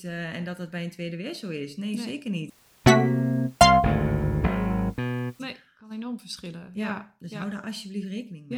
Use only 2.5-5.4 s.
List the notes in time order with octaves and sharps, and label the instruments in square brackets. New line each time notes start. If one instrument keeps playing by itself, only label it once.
[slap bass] C3 A#3 [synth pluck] A3 F#4 B6
[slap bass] C2 [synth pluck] F5 C6
[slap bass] G#1 D2 A2
G#1 F#3
B2